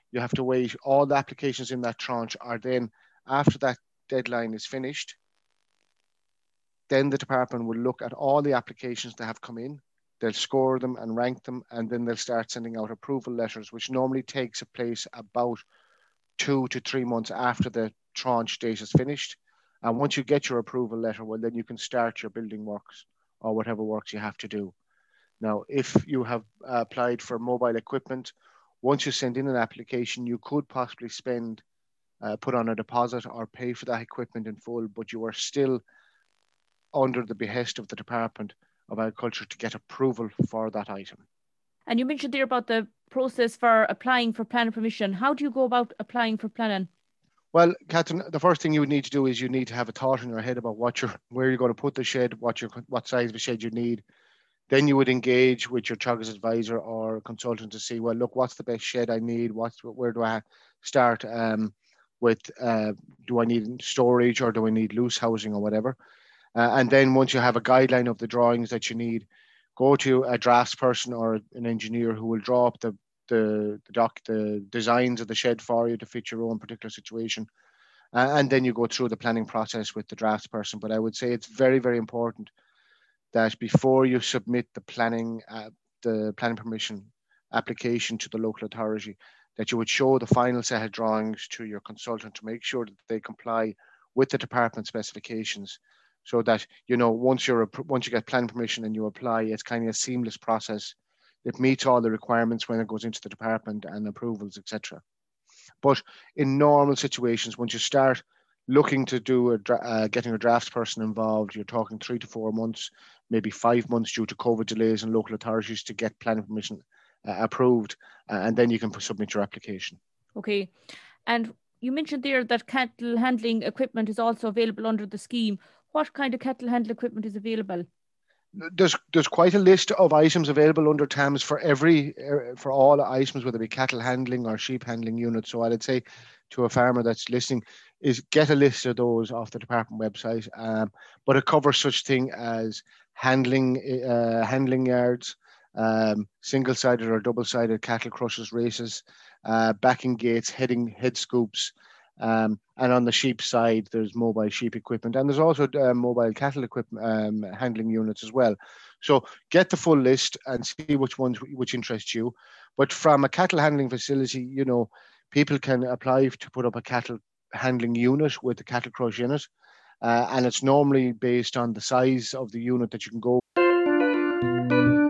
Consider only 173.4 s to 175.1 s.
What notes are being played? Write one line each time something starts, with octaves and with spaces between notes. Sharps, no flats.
F4 C5
D4
B4
F4
B2
D4 B4